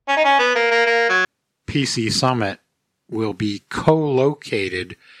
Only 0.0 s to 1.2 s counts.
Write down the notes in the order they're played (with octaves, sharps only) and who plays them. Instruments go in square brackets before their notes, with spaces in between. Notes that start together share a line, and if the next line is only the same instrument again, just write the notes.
[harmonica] C#4
D#4
C#4
B3
A#3
A#3
A#3
F#3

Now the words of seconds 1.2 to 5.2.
PC Summit will be co-located